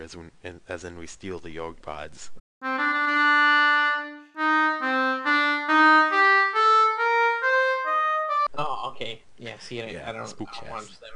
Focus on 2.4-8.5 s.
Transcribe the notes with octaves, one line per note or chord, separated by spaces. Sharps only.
C4
D4
D4
D4
D#4
C4
D4
D#4
G4
A4
A#4
C5
D#5
D5